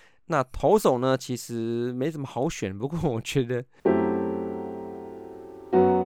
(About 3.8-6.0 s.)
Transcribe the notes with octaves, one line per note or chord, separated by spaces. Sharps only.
F#2 F#3 A3 C4 E4 G4
F#2 F#3 B3 F#4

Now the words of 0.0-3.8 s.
那投手呢，其实没什么好选，不过我觉得